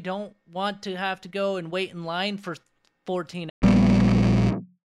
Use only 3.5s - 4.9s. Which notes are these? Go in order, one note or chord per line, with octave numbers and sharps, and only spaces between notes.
A#1 A#2 G3 B3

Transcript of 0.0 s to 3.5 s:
don't want to have to go and wait in line for 14